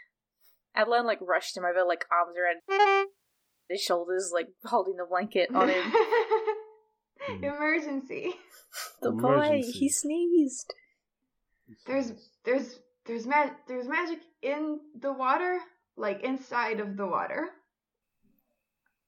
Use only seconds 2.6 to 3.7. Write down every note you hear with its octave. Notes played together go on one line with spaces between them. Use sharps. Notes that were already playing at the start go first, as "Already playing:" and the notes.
G4
G#4
G4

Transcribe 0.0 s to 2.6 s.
Adeline like rushed him over, like arms around